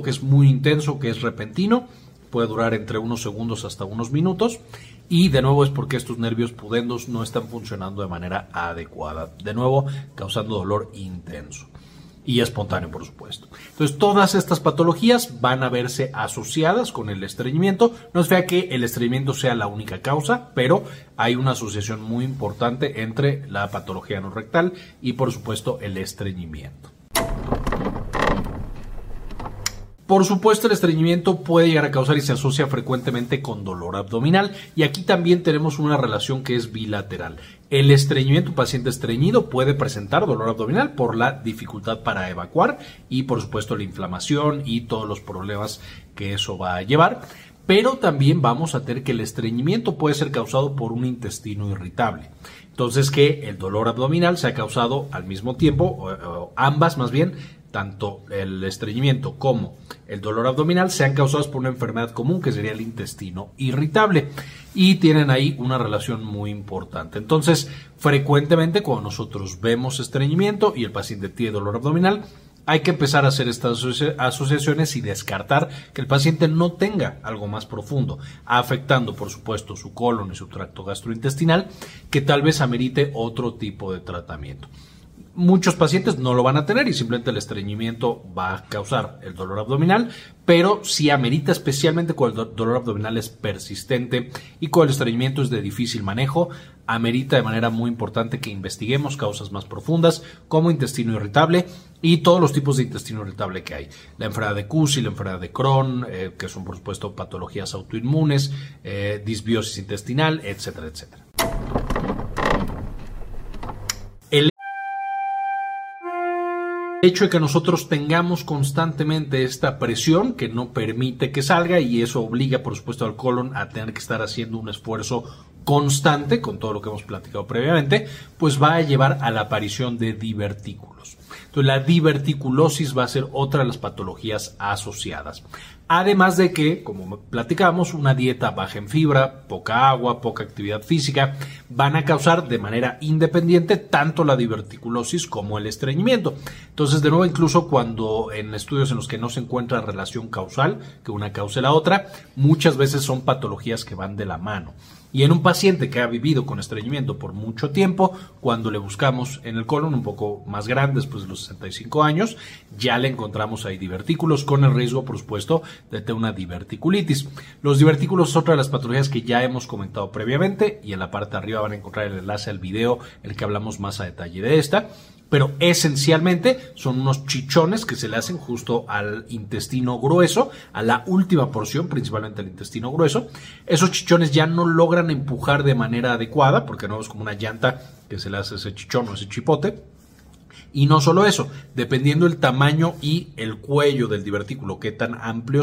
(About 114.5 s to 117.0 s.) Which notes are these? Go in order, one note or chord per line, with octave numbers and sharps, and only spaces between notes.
G5
F4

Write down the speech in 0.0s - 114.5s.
que es muy intenso, que es repentino puede durar entre unos segundos hasta unos minutos y de nuevo es porque estos nervios pudendos no están funcionando de manera adecuada, de nuevo causando dolor intenso y espontáneo, por supuesto. Entonces, todas estas patologías van a verse asociadas con el estreñimiento. No es fea que el estreñimiento sea la única causa, pero hay una asociación muy importante entre la patología no rectal y, por supuesto, el estreñimiento. Por supuesto, el estreñimiento puede llegar a causar y se asocia frecuentemente con dolor abdominal y aquí también tenemos una relación que es bilateral. El estreñimiento, un paciente estreñido puede presentar dolor abdominal por la dificultad para evacuar y por supuesto la inflamación y todos los problemas que eso va a llevar. Pero también vamos a tener que el estreñimiento puede ser causado por un intestino irritable. Entonces que el dolor abdominal se ha causado al mismo tiempo, ambas más bien, tanto el estreñimiento como el dolor abdominal sean causados por una enfermedad común que sería el intestino irritable y tienen ahí una relación muy importante. Entonces, frecuentemente cuando nosotros vemos estreñimiento y el paciente tiene dolor abdominal, hay que empezar a hacer estas asociaciones y descartar que el paciente no tenga algo más profundo, afectando por supuesto su colon y su tracto gastrointestinal, que tal vez amerite otro tipo de tratamiento. Muchos pacientes no lo van a tener y simplemente el estreñimiento va a causar el dolor abdominal, pero si amerita especialmente cuando el dolor abdominal es persistente y cuando el estreñimiento es de difícil manejo, amerita de manera muy importante que investiguemos causas más profundas como intestino irritable y todos los tipos de intestino irritable que hay. La enfermedad de CUSI, la enfermedad de Crohn, eh, que son por supuesto patologías autoinmunes, eh, disbiosis intestinal, etcétera, etcétera el